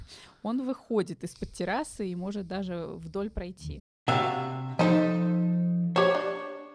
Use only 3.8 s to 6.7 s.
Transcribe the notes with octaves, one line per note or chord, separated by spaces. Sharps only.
C3 D4 F#4 E5 F5
F3 D#4 A4 C5 D#5
G4 C5 C#5
D4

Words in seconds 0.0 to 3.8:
он выходит из-под террасы и может даже вдоль пройти.